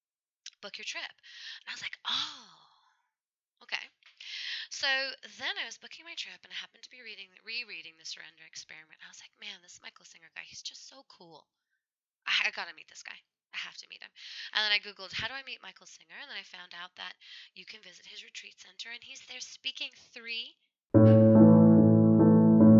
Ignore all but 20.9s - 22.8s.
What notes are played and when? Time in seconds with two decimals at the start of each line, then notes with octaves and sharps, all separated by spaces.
20.94 A2
21.35 E3 A3
21.77 A2
22.19 E3 A3
22.60 A2